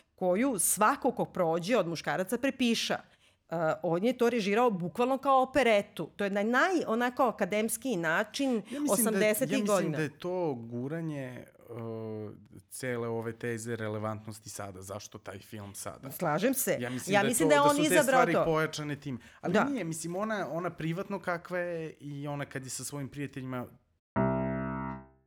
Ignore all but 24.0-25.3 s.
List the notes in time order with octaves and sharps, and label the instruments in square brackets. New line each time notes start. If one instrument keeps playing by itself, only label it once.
[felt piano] C2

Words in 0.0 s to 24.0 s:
koju svako ko prođe od muškaraca prepiša. Uh, on je to režirao bukvalno kao operetu. To je na naj, onako akademski način ja 80. Da, ja mislim godina. da je to guranje uh, cele ove teze relevantnosti sada. Zašto taj film sada? Slažem se. Ja mislim, ja da, mislim to, da, on da su te stvari to. pojačane tim. Ali da. nije, mislim, ona, ona privatno kakva je i ona kad je sa svojim prijateljima